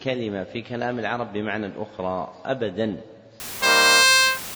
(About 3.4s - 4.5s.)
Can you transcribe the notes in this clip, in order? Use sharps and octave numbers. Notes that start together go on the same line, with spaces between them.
G3 A#3 D#4 C5